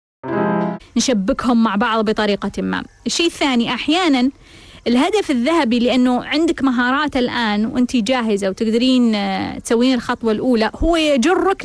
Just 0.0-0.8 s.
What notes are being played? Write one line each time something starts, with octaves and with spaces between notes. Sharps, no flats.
C3 F3 G#3 E4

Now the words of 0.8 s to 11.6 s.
نشبكهم مع بعض بطريقة ما؟ الشيء الثاني أحيانا الهدف الذهبي لأنه عندك مهارات الآن وأنت جاهزة وتقدرين آه، تسوين الخطوة الأولى هو يجرك